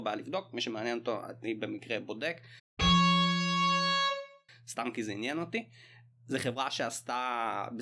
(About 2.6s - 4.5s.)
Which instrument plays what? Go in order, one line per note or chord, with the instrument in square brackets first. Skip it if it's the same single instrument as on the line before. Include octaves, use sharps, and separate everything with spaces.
[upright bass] F3 [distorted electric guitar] C#5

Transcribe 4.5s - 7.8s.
סתם כי זה עניין אותי. זה חברה שעשתה